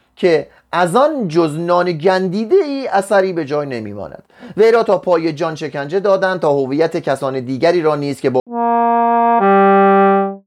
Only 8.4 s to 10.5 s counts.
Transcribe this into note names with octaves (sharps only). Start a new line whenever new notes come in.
A#3
G3